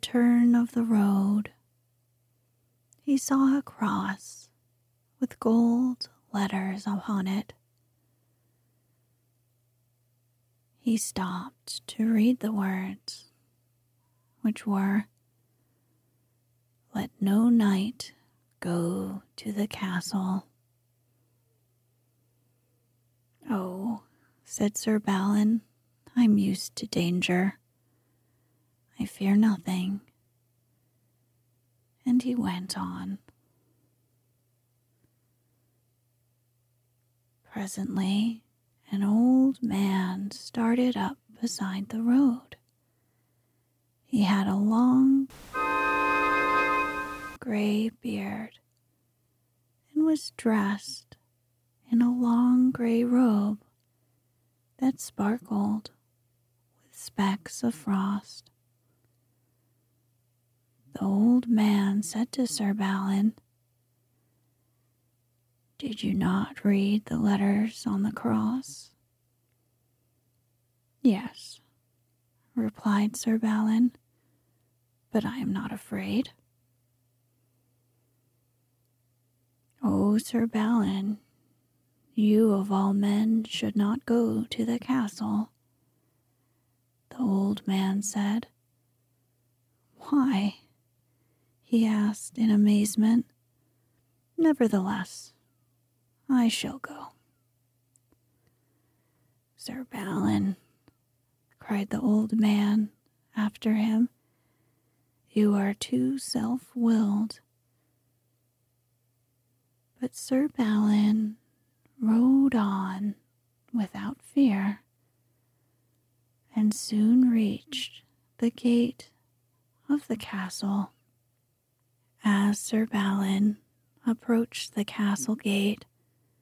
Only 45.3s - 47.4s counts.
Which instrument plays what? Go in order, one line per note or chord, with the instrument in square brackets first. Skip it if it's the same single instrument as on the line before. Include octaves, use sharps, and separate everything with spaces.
[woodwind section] C#2 D4 C5 D#6